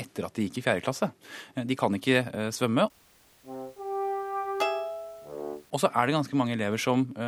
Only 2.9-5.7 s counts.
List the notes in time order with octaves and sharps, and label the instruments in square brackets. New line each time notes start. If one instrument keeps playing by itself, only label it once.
[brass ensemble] C3 C4
G4
[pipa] G#4 E5
[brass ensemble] D2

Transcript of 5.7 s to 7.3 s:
Og så er det ganske mange elever som